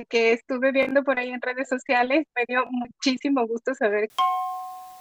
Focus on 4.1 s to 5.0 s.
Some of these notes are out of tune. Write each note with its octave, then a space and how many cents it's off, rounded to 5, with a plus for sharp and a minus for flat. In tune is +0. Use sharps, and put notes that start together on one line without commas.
F#5 +0 C6 +30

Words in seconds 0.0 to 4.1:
que estuve viendo por ahí en redes sociales, me dio muchísimo gusto saber